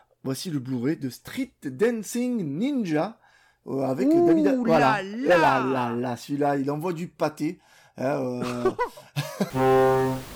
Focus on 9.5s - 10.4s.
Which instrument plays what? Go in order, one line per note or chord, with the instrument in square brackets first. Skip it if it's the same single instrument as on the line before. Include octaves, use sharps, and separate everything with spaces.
[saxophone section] C3